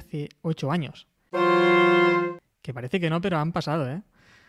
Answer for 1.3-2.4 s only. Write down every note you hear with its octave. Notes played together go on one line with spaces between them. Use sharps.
E3 F#3 F4 C5